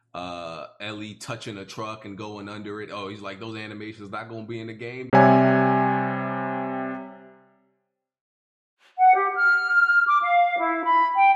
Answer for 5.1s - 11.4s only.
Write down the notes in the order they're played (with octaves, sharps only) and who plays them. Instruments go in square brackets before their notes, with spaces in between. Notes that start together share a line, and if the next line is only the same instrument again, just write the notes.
[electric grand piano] C3 G3 C#5 E5 G#5
[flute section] F#5
G4
F6
D6
F5
E4
B5
G5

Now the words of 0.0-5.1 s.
uh Ellie touching a truck and going under it. Oh, he's like those animations not gonna be in the game.